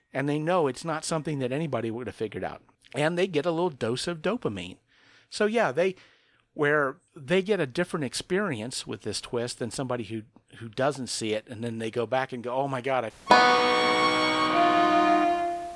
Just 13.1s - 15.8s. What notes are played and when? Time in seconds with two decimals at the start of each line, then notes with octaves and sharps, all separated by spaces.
13.31 B3 D#4 F#4 C#6
14.55 F4